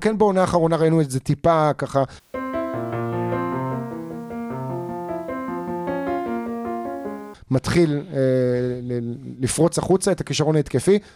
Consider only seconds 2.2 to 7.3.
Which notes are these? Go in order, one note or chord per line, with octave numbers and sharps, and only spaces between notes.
C4
E4
A#2
A#2
F3
C4
C3
A#3
E3
A#3
A#3
C3
F3
F3
E4
C4
F3
F3
C#4
F4
A#3
A#3
F4
C#4
G#3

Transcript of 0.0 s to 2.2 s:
כן, בעונה האחרונה ראינו את זה טיפה ככה